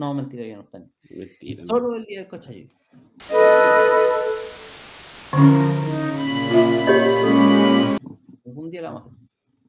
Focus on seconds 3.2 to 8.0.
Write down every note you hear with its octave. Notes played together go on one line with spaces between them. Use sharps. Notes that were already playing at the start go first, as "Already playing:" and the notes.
A4 B4 D#5
D3 E3 F3 C#4 A#4
C#3 D#4
A#2 B5
F4 E5
G4 C#5 D#5
G#3 C#4 G4 A4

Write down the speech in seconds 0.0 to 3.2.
No, mentira, ya no están. Mentira. ¿no? Solo del día del cochayuyo.